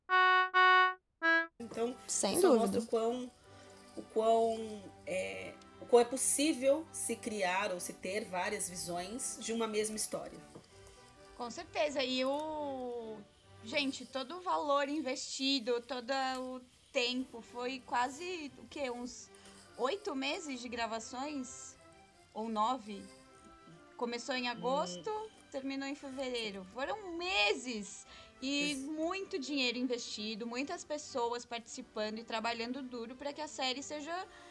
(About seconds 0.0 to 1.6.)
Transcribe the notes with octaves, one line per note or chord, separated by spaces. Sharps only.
F#4
F#4
E4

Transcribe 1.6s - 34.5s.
Então, Sem isso dúvida. mostra o quão, o quão é, o quão é possível se criar ou se ter várias visões de uma mesma história. Com certeza. E o. Gente, todo o valor investido, todo o tempo, foi quase o quê? Uns oito meses de gravações? Ou nove? Começou em agosto, terminou em fevereiro. Foram meses! E muito dinheiro investido, muitas pessoas participando e trabalhando duro para que a série seja